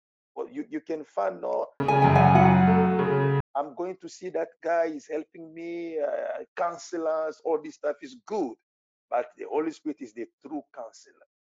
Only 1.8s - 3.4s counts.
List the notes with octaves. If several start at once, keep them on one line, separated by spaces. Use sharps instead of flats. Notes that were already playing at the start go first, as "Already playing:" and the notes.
Already playing: C#3 A3
G#5
F#2 G5
F#5 G#5
F#3 F#5 G#5
A3
C#3